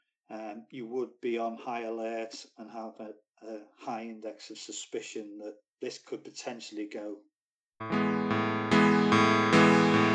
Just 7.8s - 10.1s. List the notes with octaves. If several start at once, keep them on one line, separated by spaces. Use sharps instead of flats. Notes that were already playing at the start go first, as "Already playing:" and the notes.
Already playing: A2
E3 G#3 B3
A2
E3 G#3 B3
A2
E3 G#3 B3
A2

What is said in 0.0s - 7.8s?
um, you would be on high alert and have a, a high index of suspicion that this could potentially go